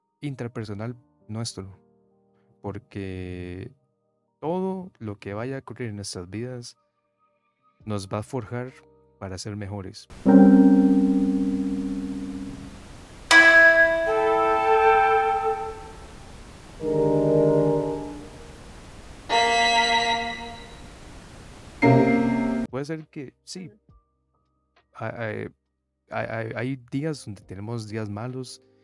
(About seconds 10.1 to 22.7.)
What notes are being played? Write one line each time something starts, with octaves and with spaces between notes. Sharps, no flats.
G3 C4 C#4 A#4 G5
E4 G#6
A4 G5
D3 D#3 G#3 D4 G4 A#4
A#3 B6
C3 A#3 C#4 A#4 C7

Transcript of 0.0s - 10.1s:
intrapersonal nuestro, porque todo lo que vaya a ocurrir en nuestras vidas nos va a forjar para ser mejores.